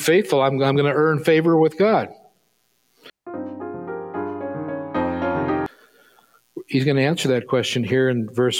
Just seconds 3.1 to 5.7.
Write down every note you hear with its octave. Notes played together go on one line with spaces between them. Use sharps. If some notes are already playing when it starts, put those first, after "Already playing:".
F4
G2 C4 D#4
F4 G#4
F3
G4 A#4
G2 F4 G#4
C#4
D#3
C#4
F2 C4 D#4
C#4 F4
C3 D#3
D#4 G4